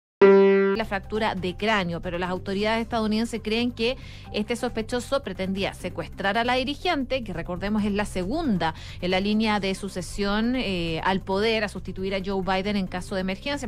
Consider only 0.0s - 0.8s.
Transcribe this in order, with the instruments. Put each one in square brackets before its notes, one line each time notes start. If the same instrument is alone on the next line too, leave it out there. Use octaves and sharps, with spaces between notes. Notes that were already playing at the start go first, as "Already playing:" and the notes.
[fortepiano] G3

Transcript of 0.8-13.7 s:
la fractura de cráneo. Pero las autoridades estadounidenses creen que este sospechoso pretendía secuestrar a la dirigente, que recordemos es la segunda en la línea de sucesión eh, al poder, a sustituir a Joe Biden en caso de emergencia.